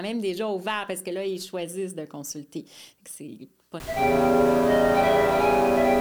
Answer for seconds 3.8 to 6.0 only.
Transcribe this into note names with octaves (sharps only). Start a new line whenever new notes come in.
E5
E2 C#3 G3 G5
D#5
G5
E5
G5
G#5
E5
G5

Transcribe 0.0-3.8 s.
même déjà ouverts parce que là, ils choisissent de consulter. C'est pas